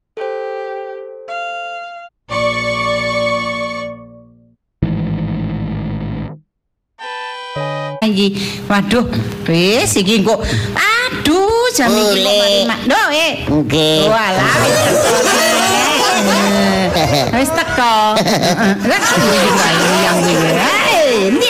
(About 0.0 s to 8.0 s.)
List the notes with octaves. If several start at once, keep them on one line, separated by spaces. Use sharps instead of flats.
G4 A4 C5
F5
A#1 D5 C#6
A1 G#2 D#3 E3
B4 G5 A5
D3 C#5 D#5 G#5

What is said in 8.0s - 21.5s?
iki. Waduh, wis iki kok aduh jam iki kok Mulai. mari mak. Loh, eh. Nggih. Walah, wis teko. Eh, Wis teko. Lah, yang iki. Hei, ndi